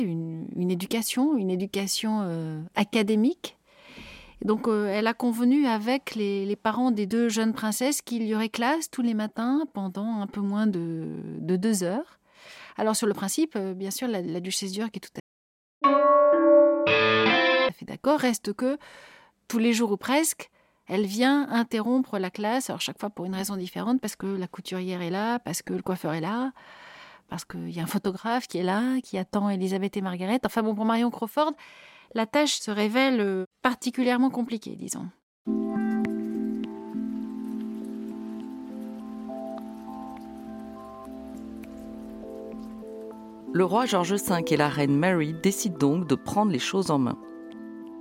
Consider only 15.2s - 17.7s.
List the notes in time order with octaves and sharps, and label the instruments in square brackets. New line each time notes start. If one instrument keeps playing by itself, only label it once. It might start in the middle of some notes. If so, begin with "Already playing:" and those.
[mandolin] C#4 [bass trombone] D4 [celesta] C#6
[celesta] E4 D5
[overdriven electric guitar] A2
[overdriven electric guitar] C4 [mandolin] E4 F4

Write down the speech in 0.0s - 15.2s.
une, une éducation, une éducation euh, académique donc euh, elle a convenu avec les, parents des deux jeunes princesses qu'il y aurait classe tous les matins pendant un peu moins de, deux heures. Alors sur le principe, euh, bien sûr, la, duchesse d'York est tout